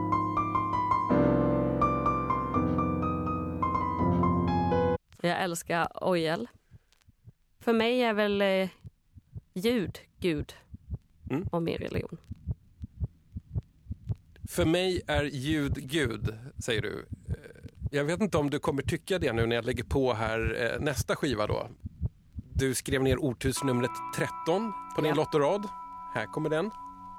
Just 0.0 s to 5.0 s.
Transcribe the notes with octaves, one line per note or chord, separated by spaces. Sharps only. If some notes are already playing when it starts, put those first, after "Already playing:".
Already playing: G#1 G#2 F3 B5
C6
D6
C6
B5
C6
C2 C3 F3 B3 D4
D6
D6
C6
F2 C3 D#3 B3 D6
D6
D#6
D#6
C6
C6
B5
G1 F2 C3 F3 B5
C6
G#5
B4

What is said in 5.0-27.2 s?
Mm. Jag älskar orgel. För mig är väl eh, ljud Gud Mm. och min religion. För mig är ljud Gud, säger du. Eh, Jag vet inte om du kommer tycka det nu när jag lägger på här eh, nästa skiva då. Du skrev ner ordtursnumret 13 på din Ja. lottorad. Här kommer den.